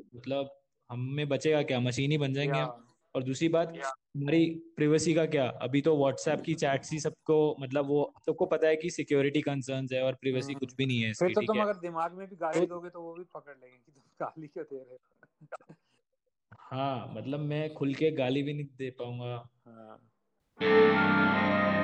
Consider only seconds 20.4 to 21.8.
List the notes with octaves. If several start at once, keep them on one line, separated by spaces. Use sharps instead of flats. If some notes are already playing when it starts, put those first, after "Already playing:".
G2 A3 A#3 C4 D4 A4
F6
C5 D#5 A#6